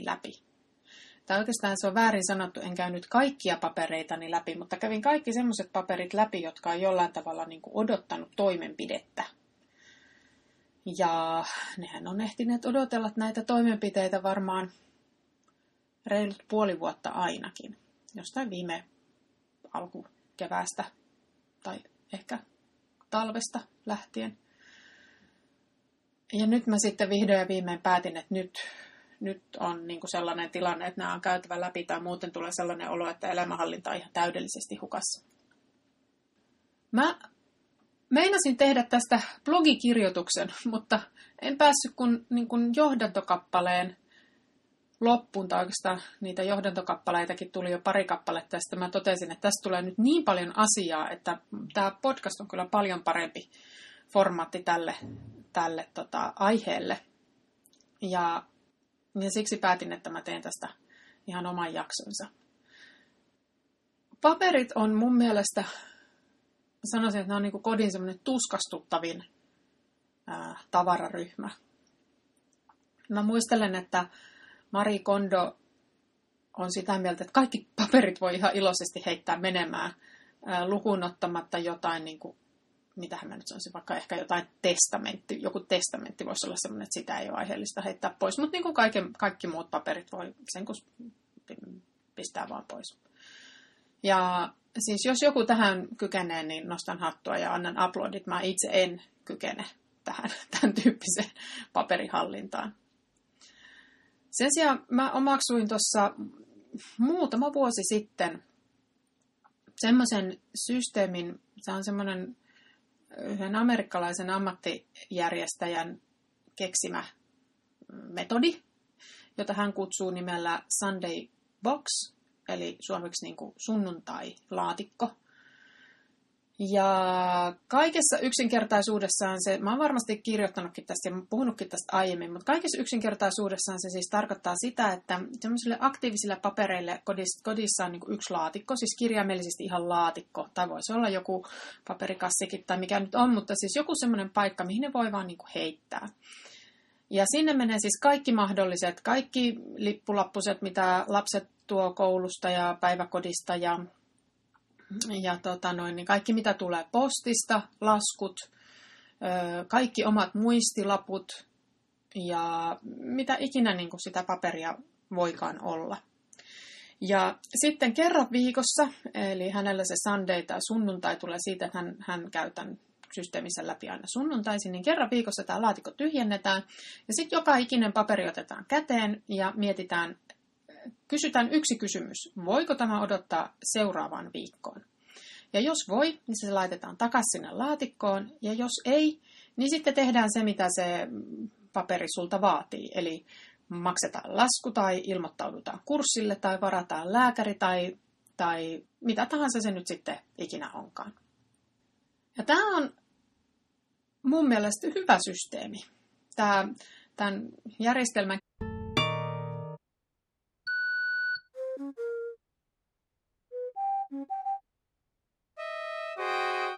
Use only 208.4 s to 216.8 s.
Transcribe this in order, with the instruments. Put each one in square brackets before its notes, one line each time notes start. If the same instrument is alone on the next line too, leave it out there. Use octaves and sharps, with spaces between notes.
[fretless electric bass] D#1 F#2 A3 [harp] A4
[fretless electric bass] A#2 [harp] D#3 D5 [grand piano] D#5 C#6 F7 [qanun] D6
[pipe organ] F#6
[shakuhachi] C5
C#4
A#4
[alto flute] B4
G5
C#4
G5
G5
[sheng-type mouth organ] D#5 E5
[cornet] F#4 [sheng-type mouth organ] G#4 C5 D#5 [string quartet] G5 D#6